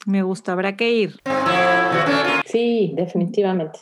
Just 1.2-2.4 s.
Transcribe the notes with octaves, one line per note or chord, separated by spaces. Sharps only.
G2 C4
A2 F3 E4
B2 E3 F#4
A3 C#4 D4
A#3 F4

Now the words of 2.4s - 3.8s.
Sí, definitivamente.